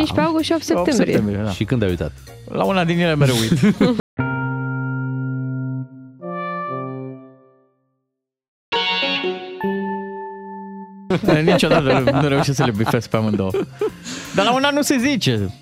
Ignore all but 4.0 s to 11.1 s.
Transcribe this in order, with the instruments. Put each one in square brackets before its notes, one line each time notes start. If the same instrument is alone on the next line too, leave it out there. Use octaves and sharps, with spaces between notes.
[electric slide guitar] C3 A#4
[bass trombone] F3 [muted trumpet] D5
[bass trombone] C3
[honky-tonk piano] A#4 [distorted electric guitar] C#5 F#5
[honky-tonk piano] C#4
F#3
[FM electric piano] G3 A5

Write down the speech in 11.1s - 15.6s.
Niciodată nu reușesc să le bifez pe amândouă. Dar la una nu se zice.